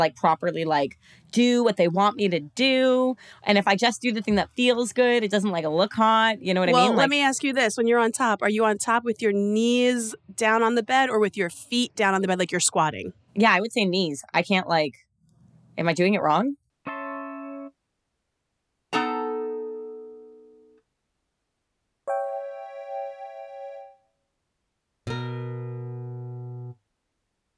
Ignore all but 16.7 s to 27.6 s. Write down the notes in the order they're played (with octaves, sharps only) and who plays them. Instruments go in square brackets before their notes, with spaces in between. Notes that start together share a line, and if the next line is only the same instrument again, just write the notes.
[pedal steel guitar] C#4 C#5 E5 A5 C6
[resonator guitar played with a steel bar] B3 D#4 A4 A5 A#5
[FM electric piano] C#5 E5 G5
[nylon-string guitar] B2 A#4